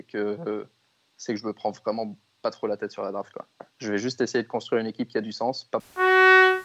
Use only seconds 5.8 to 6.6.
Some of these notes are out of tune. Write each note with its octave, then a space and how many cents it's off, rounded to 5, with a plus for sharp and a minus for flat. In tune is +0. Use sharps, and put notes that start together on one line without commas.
F#4 +20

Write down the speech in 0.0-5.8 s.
que euh, c'est que je me prends vraiment pas trop la tête sur la draft. Quoi. Je vais juste essayer de construire une équipe qui a du sens, pas